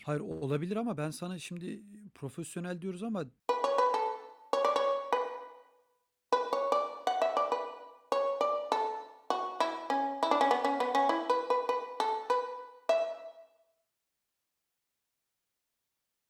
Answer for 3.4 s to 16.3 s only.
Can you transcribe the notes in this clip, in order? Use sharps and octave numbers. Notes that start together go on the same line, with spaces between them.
B4
C#5
B4
A4
C#5
D5
C#5
B4
B4
C#5
D5
F#5
E5
D5
B4
C#5
D5
A4
F#4
E4
C#4
E4
D4
C#4
B3
C#4
B3
C#4
E4
B4
B4
B4
A4
B4
E5